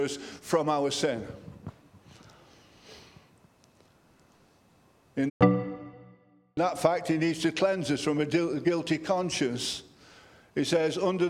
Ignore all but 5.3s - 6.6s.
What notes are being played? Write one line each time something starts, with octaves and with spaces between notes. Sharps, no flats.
B2 F#3 D4 B4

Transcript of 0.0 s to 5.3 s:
us from our sin. In